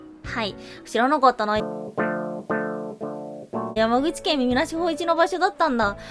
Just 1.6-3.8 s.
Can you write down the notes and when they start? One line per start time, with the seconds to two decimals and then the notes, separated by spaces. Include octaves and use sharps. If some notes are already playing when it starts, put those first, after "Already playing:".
Already playing: D3 F3 A3
1.98 D3 F3 A3
2.50 D3 F3 A3
3.01 D3 F3 A3
3.53 A#2 F#3 A3 D4 F#4